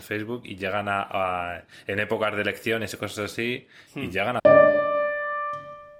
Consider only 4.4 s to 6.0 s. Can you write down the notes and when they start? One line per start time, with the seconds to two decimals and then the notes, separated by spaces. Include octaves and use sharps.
4.45 D5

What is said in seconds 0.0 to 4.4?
Facebook y llegan a, a- en épocas de elecciones y cosas así, y llegan a